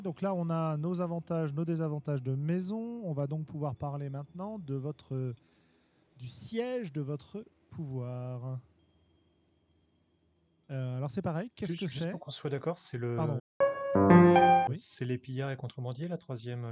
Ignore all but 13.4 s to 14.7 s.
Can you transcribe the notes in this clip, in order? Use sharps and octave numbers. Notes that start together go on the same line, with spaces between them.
C#5
G2
F3
G5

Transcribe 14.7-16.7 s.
oui. c'est les pillards et contrebandiers, la troisième,